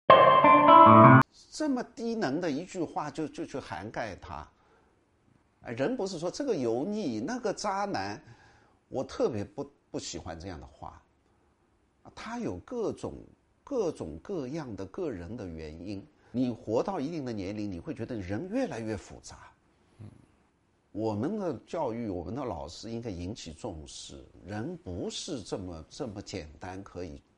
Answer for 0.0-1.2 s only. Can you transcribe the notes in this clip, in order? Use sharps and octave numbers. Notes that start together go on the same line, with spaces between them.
C5
D4
E4
A2
C3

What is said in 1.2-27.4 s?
这么低能的一句话就就去涵盖他。人不是说这个油腻，那个渣男，我特别不不喜欢这样的话。他有各种各种各样的个人的原因。你活到一定的年龄，你会觉得人越来越复杂。我们的教育，我们的老师应该引起重视。人不是这么这么简单可以